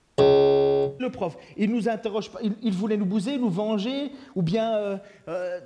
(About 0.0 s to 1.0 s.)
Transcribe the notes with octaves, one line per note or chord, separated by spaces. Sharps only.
C#2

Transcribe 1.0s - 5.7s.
le prof. Il nous interroge pas, il, voulait nous bouser, nous venger, ou bien,